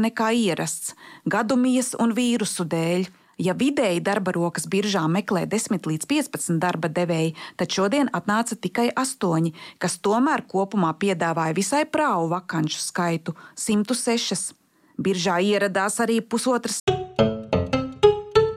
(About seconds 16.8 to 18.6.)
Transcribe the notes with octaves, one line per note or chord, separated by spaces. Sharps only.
F#4
A2
F2
C4
G#4
A4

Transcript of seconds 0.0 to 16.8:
nekā ierasts- gadumijas un vīrusu dēļ. Ja vidēji darba rokas biržā meklē 10 līdz 15 darba devēji, tad šodien atnāca tikai 8, kas tomēr kopumā piedāvāja visai prāvu vakanču skaitu- 106. Biržā ieradās arī pusotras